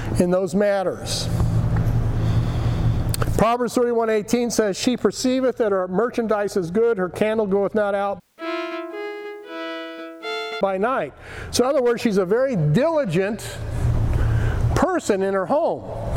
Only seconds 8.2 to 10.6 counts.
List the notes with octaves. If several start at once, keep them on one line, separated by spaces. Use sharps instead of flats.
E4 F4
G#4
E4 B4
A4 F5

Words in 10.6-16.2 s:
by night. So, in other words, she's a very diligent person in her home.